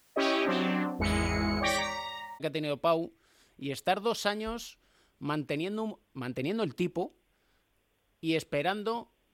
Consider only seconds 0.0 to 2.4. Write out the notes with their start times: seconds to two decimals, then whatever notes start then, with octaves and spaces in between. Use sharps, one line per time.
0.16 C#4 E4 G4 C#5 D#5
0.45 F#3 C4 D4
0.99 G#1 E2 G#3 E4 C#7
1.61 C#5 D5 G5 D6 A#6 B6
1.78 A#5